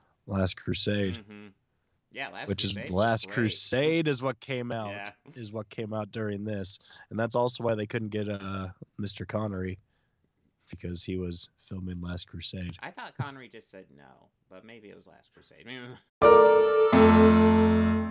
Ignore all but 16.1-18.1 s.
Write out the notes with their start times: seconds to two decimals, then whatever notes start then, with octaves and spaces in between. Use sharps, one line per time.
16.22 A4 A#4 D5 D6
16.92 F2 A3